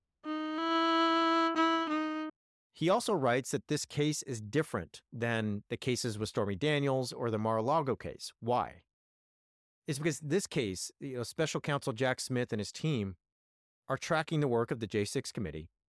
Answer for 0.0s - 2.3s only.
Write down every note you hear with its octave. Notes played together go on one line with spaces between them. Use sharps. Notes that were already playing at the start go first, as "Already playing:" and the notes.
D#4
E4
E4
D#4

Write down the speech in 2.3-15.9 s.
He also writes that this case is different than the cases with Stormy Daniels or the Mar-a-Lago case. Why? It's because this case, you know, special counsel Jack Smith and his team are tracking the work of the J6 committee,